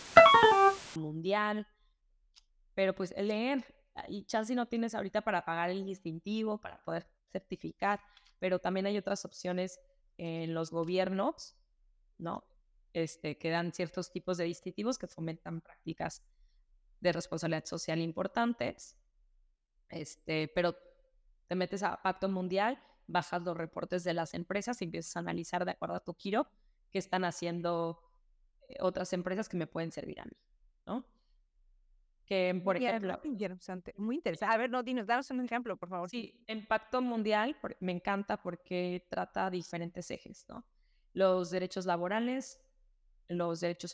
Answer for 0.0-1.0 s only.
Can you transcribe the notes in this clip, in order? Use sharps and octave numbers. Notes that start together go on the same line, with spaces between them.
E5
C#6
A#4
A4
G4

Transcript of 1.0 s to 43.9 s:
Mundial, pero pues leer, y chance no tienes ahorita para pagar el distintivo, para poder certificar, pero también hay otras opciones en los gobiernos, ¿no? Este, que dan ciertos tipos de distintivos que fomentan prácticas de responsabilidad social importantes. Este, pero te metes a Pacto Mundial, bajas los reportes de las empresas y empiezas a analizar de acuerdo a tu giro qué están haciendo eh, otras empresas que me pueden servir a mí, ¿no? Que, por ejemplo... Muy interesante, muy interesante. A ver, no, dinos, danos un ejemplo, por favor. Sí, Impacto Mundial me encanta porque trata diferentes ejes, ¿no? Los derechos laborales, los derechos